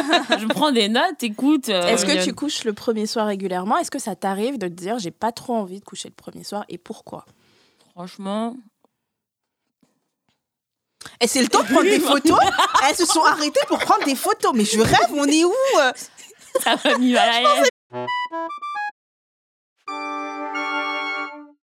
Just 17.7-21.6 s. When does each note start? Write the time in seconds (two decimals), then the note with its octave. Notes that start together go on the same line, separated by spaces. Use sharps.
17.93 B2
18.07 B5
18.32 E4
18.49 D6
18.62 D6
18.75 G#5
19.88 D4 G4 A4 D6
20.55 C#6 F6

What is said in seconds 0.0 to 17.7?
je prends des notes, écoute. euh, Est-ce que tu couches le premier soir régulièrement? Est-ce que ça t'arrive de te dire j'ai pas trop envie de coucher le premier soir et pourquoi? Franchement, Et c'est le temps de prendre des photos? Elles se sont arrêtées pour prendre des photos. Mais je rêve, on est où? ça m'a mis mal à l'aise.